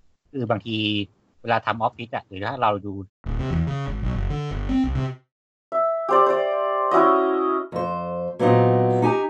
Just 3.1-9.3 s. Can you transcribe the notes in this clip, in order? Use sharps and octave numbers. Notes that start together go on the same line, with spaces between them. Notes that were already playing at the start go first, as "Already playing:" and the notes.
D1
C3
E2
C#3
G#1
B1
F#1
D3
G1
C4
C2
C3
E5
G4 C5 D5
C5 D5
C#4 E4 F#4 D#5
F2 C5
A#2 F#3 B3 C4 D#4
D#4 G4 G#5 A#5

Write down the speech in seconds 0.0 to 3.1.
คือบางทีเวลาทำออฟฟิศอะหรือถ้าเราดู